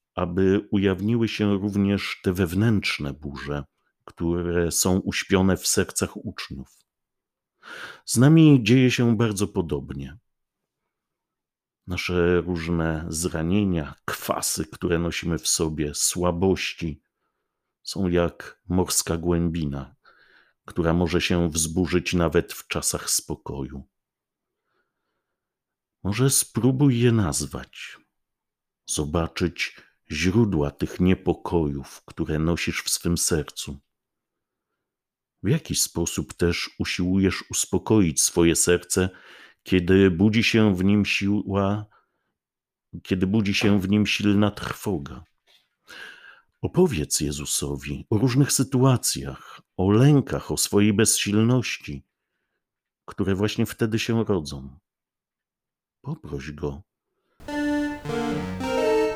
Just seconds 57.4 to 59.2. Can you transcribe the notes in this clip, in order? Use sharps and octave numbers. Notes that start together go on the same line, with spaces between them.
D4
D3 A#3
F#2
C4 A#4
D#4 A4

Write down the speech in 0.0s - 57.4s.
aby ujawniły się również te wewnętrzne burze, które są uśpione w sercach uczniów. Z nami dzieje się bardzo podobnie. Nasze różne zranienia, kwasy, które nosimy w sobie, słabości, są jak morska głębina, która może się wzburzyć nawet w czasach spokoju. Może spróbuj je nazwać, zobaczyć źródła tych niepokojów, które nosisz w swym sercu. W jaki sposób też usiłujesz uspokoić swoje serce, kiedy budzi się w nim siła kiedy budzi się w nim silna trwoga. Opowiedz Jezusowi o różnych sytuacjach, o lękach, o swojej bezsilności, które właśnie wtedy się rodzą. Poproś go,